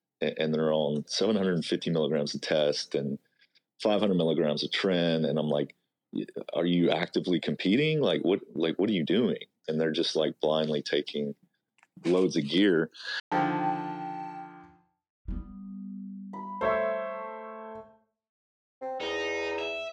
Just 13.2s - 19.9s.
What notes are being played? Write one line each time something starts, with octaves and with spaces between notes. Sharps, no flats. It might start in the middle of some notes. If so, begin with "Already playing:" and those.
D3 D#3 F3 G5 A5
G3 B3
B5
A3 C5 C#5 E5
C4
E2 D#4
E5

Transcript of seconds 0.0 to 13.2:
and they're on 750 milligrams of test and 500 milligrams of tren and i'm like are you actively competing like what like what are you doing and they're just like blindly taking loads of gear